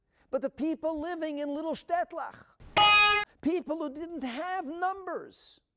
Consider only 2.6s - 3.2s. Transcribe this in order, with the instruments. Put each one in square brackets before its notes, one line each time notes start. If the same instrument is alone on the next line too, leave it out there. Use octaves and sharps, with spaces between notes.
[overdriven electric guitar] G#4